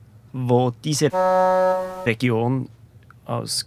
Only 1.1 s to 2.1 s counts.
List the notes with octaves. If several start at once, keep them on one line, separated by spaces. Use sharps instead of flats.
F#3